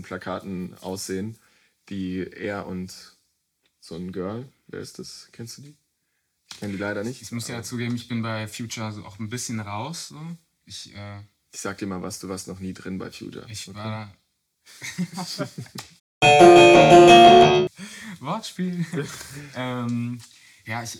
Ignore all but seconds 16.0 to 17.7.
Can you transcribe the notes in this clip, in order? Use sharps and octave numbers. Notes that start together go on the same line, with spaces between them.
D3
F3
D3
D#2
F3
A#3
D2
D2